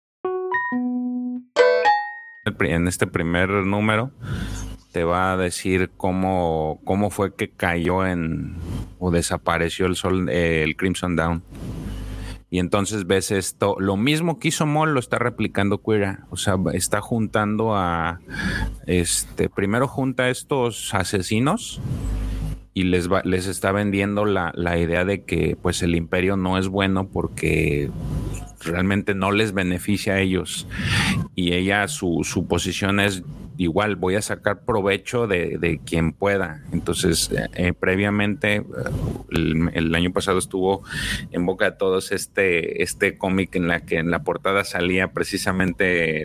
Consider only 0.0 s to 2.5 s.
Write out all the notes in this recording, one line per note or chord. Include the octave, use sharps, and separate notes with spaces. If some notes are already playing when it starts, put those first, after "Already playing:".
F#4
B5 A#6
B3
A3 B4 D5
G#5 A5 A#6